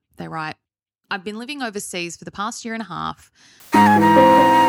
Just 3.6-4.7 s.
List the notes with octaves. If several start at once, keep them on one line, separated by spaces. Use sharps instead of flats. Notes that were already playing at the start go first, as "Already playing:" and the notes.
G#2 A#5
G#5
E3
A#5
C4
C4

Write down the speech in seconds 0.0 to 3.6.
they write, I've been living overseas for the past year and a half